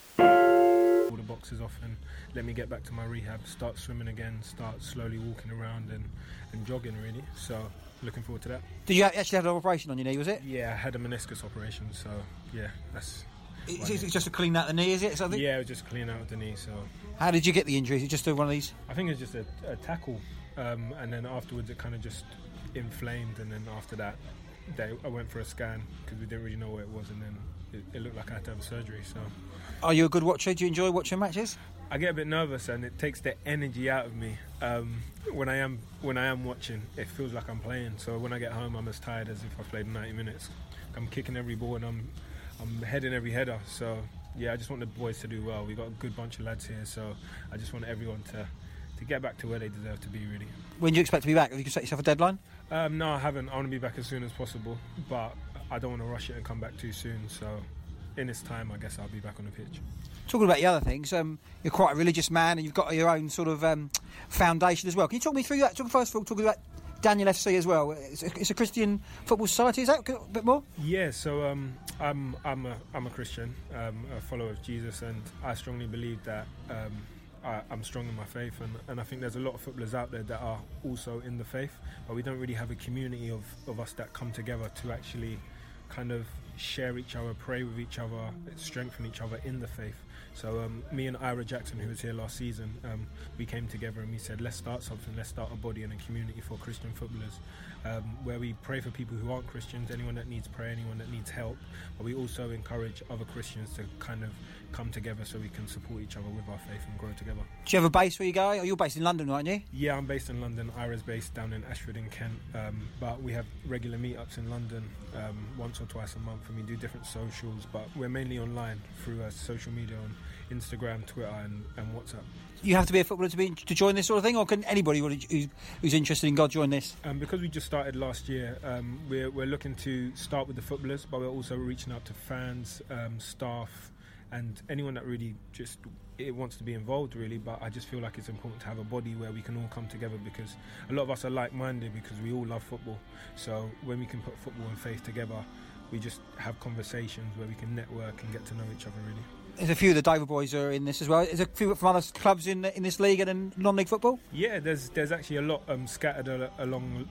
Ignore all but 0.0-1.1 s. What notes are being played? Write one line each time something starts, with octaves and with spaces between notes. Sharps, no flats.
F4 G4 A4 C#5 F5